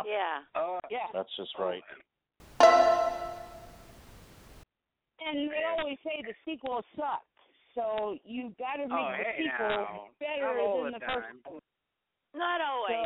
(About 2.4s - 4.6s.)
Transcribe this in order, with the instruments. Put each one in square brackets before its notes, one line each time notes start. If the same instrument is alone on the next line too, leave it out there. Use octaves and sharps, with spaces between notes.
[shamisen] F4 E5